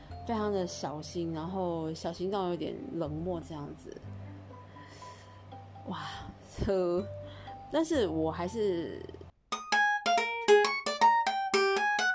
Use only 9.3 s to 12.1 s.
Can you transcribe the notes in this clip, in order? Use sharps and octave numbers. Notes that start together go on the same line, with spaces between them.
D#6
G#5
F5
A#4
G#4
C#6
D5
A#5
G5
G4
G#5
F#5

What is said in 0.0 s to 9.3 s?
非常的小心，然后小心到有点冷漠这样子。哇，呵，但是我还是